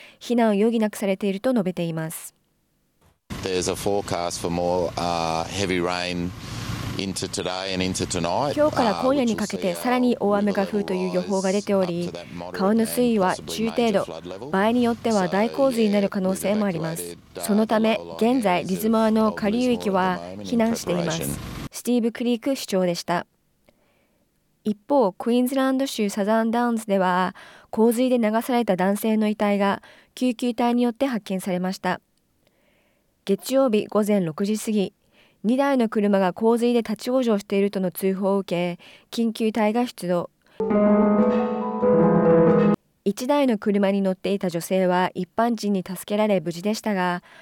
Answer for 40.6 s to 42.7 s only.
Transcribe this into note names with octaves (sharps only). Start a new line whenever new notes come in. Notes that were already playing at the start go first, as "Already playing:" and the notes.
Already playing: G3 A4 A5
G#3 D#5
A3
A3 A4
A3 B4
F#5
B5
G#3 B4
E3
F3
G#5
E3
B4
E3
G#3 A#4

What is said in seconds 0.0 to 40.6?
避難を余儀なくされていると述べています。There's a forecast for more、uh, heavy rain 今日から今夜にかけてさらに大雨が降るという予報が出ており川の水位は中程度場合によっては大洪水になる可能性もあります。そのため現在リズモアの下流域は避難しています。スティーブ・クリーク市長でした。一方、クイーンズランド州サザンダウンズでは、洪水で流された男性の遺体が救急隊によって発見されました。月曜日午前6時過ぎ、2台の車が洪水で立ち往生しているとの通報を受け、緊急隊が出動。